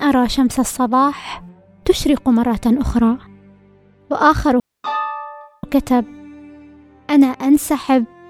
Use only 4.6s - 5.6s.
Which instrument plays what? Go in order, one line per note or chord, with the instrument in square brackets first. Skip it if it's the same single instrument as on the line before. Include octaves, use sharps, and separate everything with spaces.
[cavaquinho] D5 A5 D6 D#6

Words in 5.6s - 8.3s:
كتب أنا أنسحب